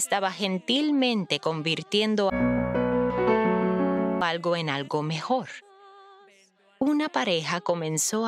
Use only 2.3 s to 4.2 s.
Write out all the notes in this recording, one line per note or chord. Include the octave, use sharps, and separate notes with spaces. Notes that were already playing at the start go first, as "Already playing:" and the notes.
Already playing: B1 C#5
B2
B1
B2 B4
B3
B3
F#4
A3 A4
F#3
F#3
C#4
A3